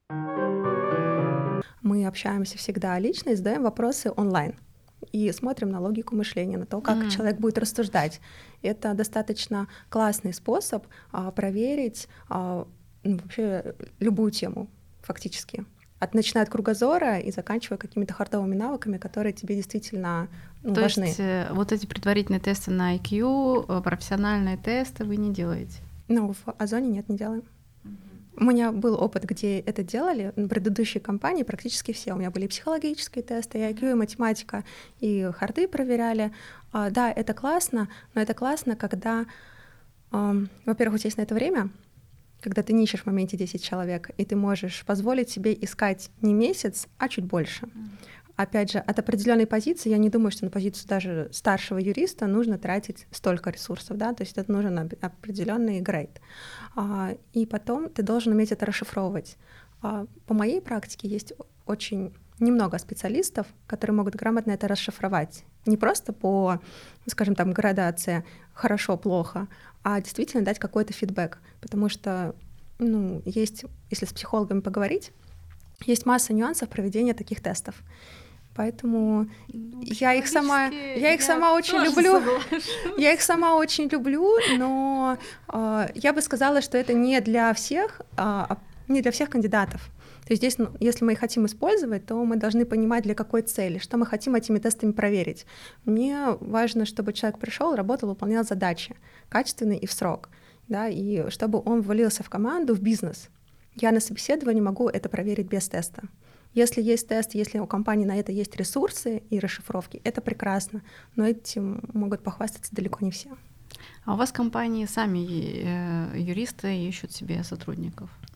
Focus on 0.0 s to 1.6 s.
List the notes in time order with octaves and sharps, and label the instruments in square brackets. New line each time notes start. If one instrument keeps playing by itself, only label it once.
[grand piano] D#3
[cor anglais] C#5
[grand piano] G3 [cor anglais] C5
[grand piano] B2 [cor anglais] D5
[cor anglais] C#5
D5
[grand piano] E3
C#3
G3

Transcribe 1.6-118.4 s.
мы общаемся всегда лично и задаем вопросы онлайн и смотрим на логику мышления, на то, как mm. человек будет рассуждать. Это достаточно классный способ а, проверить а, ну, вообще любую тему фактически. От начиная от кругозора и заканчивая какими-то хардовыми навыками, которые тебе действительно ну, То важны. есть э, вот эти предварительные тесты на IQ, э, профессиональные тесты вы не делаете? Ну, в Озоне нет, не делаем. У меня был опыт, где это делали. На предыдущей компании практически все. У меня были психологические тесты, и IQ, и математика, и харды проверяли. А, да, это классно, но это классно, когда, э, во-первых, у тебя есть на это время, когда ты не ищешь в моменте 10 человек, и ты можешь позволить себе искать не месяц, а чуть больше. Опять же, от определенной позиции, я не думаю, что на позицию даже старшего юриста нужно тратить столько ресурсов, да, то есть это нужен определенный грейд. А, и потом ты должен уметь это расшифровывать. А, по моей практике есть очень немного специалистов, которые могут грамотно это расшифровать. Не просто по, скажем там, градации хорошо-плохо, а действительно дать какой-то фидбэк. Потому что, ну, есть, если с психологами поговорить, есть масса нюансов проведения таких тестов. Поэтому ну, я их сама, я их сама очень люблю. Я их сама очень люблю, но э, я бы сказала, что это не для всех, э, не для всех кандидатов. То есть здесь, ну, если мы их хотим использовать, то мы должны понимать, для какой цели, что мы хотим этими тестами проверить. Мне важно, чтобы человек пришел, работал, выполнял задачи качественно и в срок, да, и чтобы он ввалился в команду, в бизнес. Я на собеседовании могу это проверить без теста. Если есть тест, если у компании на это есть ресурсы и расшифровки, это прекрасно, но этим могут похвастаться далеко не все. А у вас компании сами э, юристы ищут себе сотрудников?